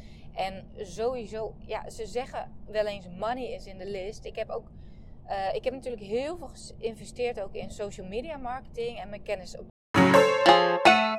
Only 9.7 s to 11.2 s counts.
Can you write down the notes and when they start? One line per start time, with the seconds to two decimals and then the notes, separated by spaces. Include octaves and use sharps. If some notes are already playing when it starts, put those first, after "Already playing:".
9.94 A2 C#3 F#3
10.14 A4 C5 C#5
10.46 F3 G#4
10.85 A3 A4 E5 F#5 D#7